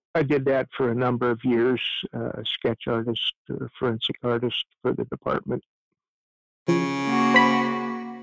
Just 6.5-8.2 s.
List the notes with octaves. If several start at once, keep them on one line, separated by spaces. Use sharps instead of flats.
C#3 F3
A#3 F#4
C5 B5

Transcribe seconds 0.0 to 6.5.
I did that for a number of years, uh, sketch artist, forensic artist for the department.